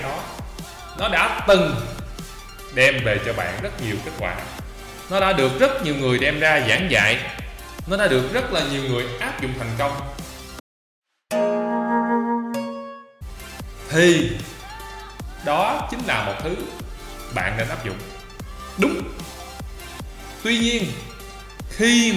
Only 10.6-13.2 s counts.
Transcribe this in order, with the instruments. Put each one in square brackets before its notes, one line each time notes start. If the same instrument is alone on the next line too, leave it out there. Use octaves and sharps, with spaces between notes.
[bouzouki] F3 G#3 G#4 [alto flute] A#3
[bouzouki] C#5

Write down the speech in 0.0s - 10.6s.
đó. Nó đã từng đem về cho bạn rất nhiều kết quả. Nó đã được rất nhiều người đem ra giảng dạy. Nó đã được rất là nhiều người áp dụng thành công.